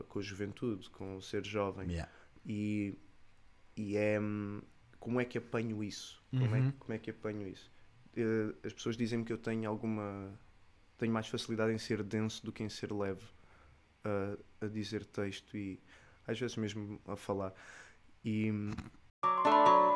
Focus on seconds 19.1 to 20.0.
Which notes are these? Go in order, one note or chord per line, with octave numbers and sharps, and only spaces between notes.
F#3 D6
C6
A3 D4
B5
F#3 B5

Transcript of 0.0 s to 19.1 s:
com a juventude, com o ser jovem. Yeah. E, e é hum, como é que apanho isso? Como, é, Uhum. que- como é que apanho isso? Eh, as pessoas dizem-me que eu tenho alguma. tenho mais facilidade em ser denso do que em ser leve a, a dizer texto e às vezes mesmo a falar. E.